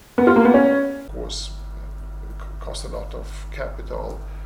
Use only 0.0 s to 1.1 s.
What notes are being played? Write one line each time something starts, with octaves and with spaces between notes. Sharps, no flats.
B3
F4
A#3
B3
C#4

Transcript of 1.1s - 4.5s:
course, cost a lot of capital,